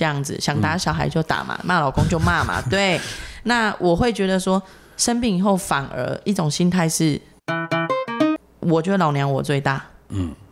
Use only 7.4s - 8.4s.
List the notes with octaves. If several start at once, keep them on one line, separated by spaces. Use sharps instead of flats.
E3
E3
C5
A#3
D#4